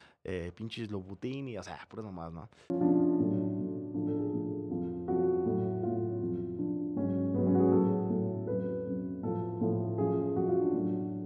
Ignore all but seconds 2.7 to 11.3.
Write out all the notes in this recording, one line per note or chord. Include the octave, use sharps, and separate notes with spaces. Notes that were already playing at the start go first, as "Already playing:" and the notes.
Already playing: F#2 F3 C#4 F4
F#2 F3 D4
A2 F#3
A2 F#3
A2 F3 D4
A4
G#4
A2 F3
F2 F3
F2 F3 F#4
A2 F#3
A2 F#3 F4
F2 F3
F2 F3 D4
G#2 F#3 C#4
G#2 F#3 B3
C#4
F#4
G#4
A2 F#3 A4
A2 F#3
F2 C#3 F#3 B4
F2 C#3 F#3
A2 F3 A4
A2 F3
F#2 F3 G#4
F#2 F3 F#4
F4
D4
A2 F#3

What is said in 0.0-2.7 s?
eh, pinches Louboutin y, o sea, puras nomás, ¿no?